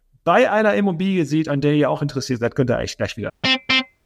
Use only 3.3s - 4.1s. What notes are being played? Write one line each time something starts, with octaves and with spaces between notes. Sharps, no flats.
C4
C4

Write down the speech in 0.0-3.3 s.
bei einer Immobilie seht, an der ihr auch interessiert seid, könnt ihr eigentlich gleich wieder